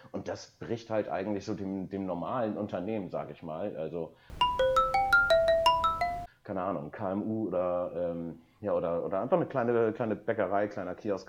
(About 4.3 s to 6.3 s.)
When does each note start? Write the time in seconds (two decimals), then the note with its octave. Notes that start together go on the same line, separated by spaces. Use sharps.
4.41 B5
4.59 C5
4.76 E6
4.94 G5
5.13 F6
5.30 E5
5.48 E5
5.66 B5
5.84 E6
6.01 F5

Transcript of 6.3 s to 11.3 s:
keine Ahnung, KMU oder ähm, ja, oder, oder einfach eine kleine, kleine Bäckerei, kleiner Kiosk